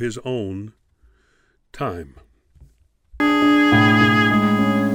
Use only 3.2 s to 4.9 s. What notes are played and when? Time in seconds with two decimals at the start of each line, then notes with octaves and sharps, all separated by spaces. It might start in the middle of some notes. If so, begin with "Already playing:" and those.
Already playing: D4 G#4
3.42 D4
3.72 A2
4.01 A2
4.30 G#3 G#4
4.58 C#4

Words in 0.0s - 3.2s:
his own time.